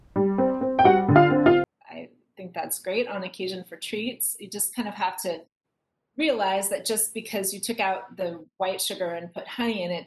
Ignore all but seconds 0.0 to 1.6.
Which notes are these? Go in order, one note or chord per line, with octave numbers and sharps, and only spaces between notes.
G3
C4
C4
G5
G3 F#4 F#5
D3
F4 F5
C4
F4 F5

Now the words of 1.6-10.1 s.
I think that's great on occasion for treats. You just kind of have to realize that just because you took out the white sugar and put honey in it